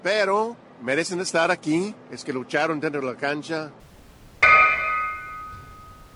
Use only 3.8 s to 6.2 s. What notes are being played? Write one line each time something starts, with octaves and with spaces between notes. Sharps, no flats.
D#6 F#6 B6 C7 D7 D#7